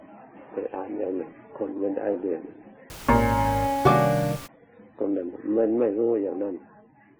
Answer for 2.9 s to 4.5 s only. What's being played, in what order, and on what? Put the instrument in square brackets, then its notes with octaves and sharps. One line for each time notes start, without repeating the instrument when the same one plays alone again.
[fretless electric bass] G#1 [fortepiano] A#2 [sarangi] C#4
[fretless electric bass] C3 D#3 G3 [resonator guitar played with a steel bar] A#3 D4 [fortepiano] F#4 D6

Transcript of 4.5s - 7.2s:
คนนั้นมันไม่รู้อย่างนั้น